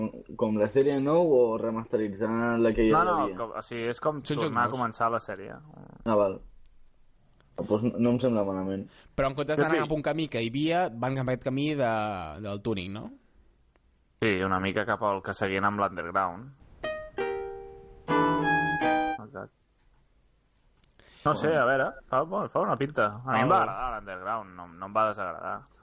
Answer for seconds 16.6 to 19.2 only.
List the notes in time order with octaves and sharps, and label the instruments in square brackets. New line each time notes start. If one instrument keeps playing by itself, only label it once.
[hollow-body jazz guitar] D#5
G4 A#4
[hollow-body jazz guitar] D#2 E3 D4 [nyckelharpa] A4 B4
[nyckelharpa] G#5
[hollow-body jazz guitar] D#4 B4 D#5 [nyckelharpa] G5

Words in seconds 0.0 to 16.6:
Un, com la sèrie nou o remasteritzar la que No, ja no, hi havia? com, o sigui, és com Són jocs tornar a començar la sèrie. Ah, val. Ah, Doncs no, no em sembla malament. Però en comptes d'anar sí. cap a un camí que hi havia, van cap a aquest camí de, del tuning, no? Sí, una mica cap al que seguien amb l'underground.